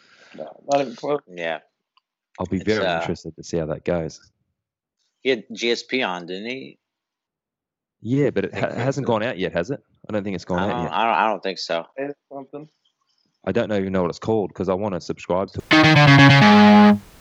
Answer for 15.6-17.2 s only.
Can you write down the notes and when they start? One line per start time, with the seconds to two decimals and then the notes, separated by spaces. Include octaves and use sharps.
15.73 D#3
15.84 D#3
15.96 D3
16.08 C#3
16.19 C#3
16.30 C#3
16.42 G#2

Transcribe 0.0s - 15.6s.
No, not even close. yeah, I'll be It's, very uh, interested to see how that goes. he had GSP on, didn't he? Yeah, but it ha- hasn't gone out yet, has it? I don't think it's gone I out yet. I don't. I don't think so. Say Something. I don't know even know what it's called because I want to subscribe It's to